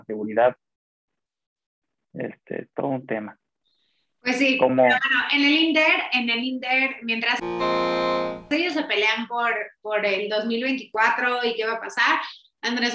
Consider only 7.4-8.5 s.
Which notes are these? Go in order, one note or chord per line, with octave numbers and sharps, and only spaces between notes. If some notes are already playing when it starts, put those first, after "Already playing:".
Already playing: A#2 F3
G#3 C4